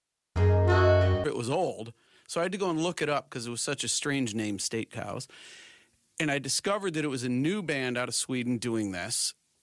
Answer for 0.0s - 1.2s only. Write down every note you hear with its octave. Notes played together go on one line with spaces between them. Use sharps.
F#2 A#3 D#4 G#4
E4 F#4 A4 D#5
G3 D#4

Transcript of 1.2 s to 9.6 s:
it was old. So I had to go and look it up because it was such a strange name, State Cows. And I discovered that it was a new band out of Sweden doing this.